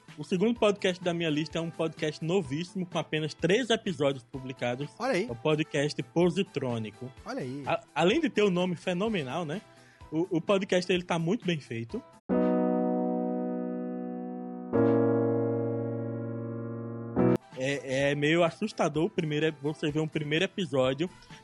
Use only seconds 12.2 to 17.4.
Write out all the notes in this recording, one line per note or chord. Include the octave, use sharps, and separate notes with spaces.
F#3 B3 D#4
A#2 A#3 C#4 E4
B2 F#3 B3 E4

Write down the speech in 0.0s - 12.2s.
O segundo podcast da minha lista é um podcast novíssimo, com apenas três episódios publicados. Olha aí. É o podcast Positrônico. Olha aí. A, além de ter o um nome fenomenal, né? O, o, podcast ele tá muito bem feito.